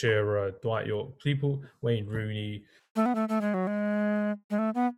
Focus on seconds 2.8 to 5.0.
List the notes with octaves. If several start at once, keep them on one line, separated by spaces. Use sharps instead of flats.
A3
B3
A3
A3
G#3
F#3
G#3
G#3
A3
B3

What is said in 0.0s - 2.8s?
Shearer, Dwight Yorke, people, Wayne Rooney,